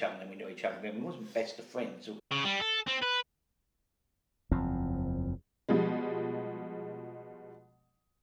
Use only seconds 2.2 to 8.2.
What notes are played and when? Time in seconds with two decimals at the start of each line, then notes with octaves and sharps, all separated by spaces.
2.32 C#3
2.45 G3
2.62 A4
2.88 C4
3.03 B4
4.52 F#1 E2 F3 C4
5.69 B2 F3 G3 G#3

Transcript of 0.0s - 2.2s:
other and then we knew each other again. We wasn't best of friends